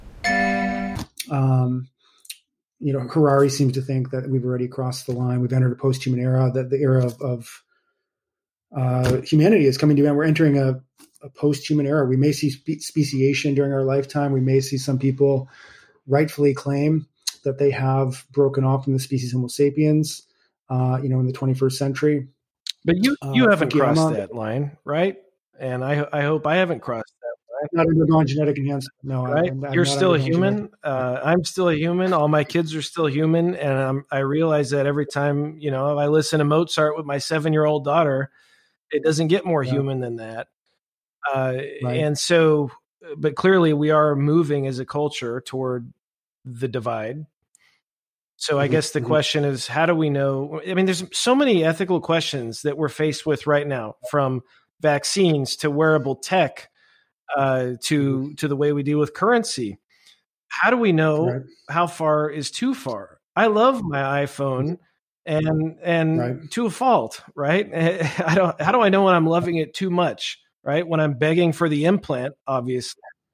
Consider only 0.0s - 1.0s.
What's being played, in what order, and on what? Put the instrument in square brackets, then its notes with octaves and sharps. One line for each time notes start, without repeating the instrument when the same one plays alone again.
[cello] G3 B3 [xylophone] F5 A6 C#7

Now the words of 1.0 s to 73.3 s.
Um, you know, Harari seems to think that we've already crossed the line. We've entered a post-human era. That the era of, of uh, humanity is coming to an end. We're entering a, a post-human era. We may see spe- speciation during our lifetime. We may see some people rightfully claim that they have broken off from the species Homo sapiens. Uh, you know, in the 21st century. But you you uh, haven't Fukuyama, crossed that line, right? And I I hope I haven't crossed that. Line. Not undergone genetic enhancement. No, right. I'm, I'm You're still a human. Uh, I'm still a human. All my kids are still human, and I'm, I realize that every time you know I listen to Mozart with my seven year old daughter, it doesn't get more yeah. human than that. Uh, right. And so, but clearly, we are moving as a culture toward the divide. So I mm-hmm. guess the mm-hmm. question is, how do we know? I mean, there's so many ethical questions that we're faced with right now, from vaccines to wearable tech uh, to mm-hmm. to the way we deal with currency. How do we know right. how far is too far? I love my iPhone and and right. to a fault, right? I don't how do I know when I'm loving it too much, right? When I'm begging for the implant, obviously.